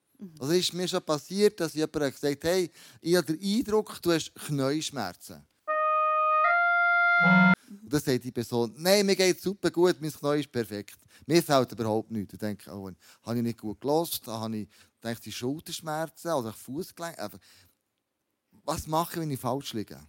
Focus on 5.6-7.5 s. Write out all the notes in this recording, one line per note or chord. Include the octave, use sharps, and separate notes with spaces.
D#5
F5
E3 F#3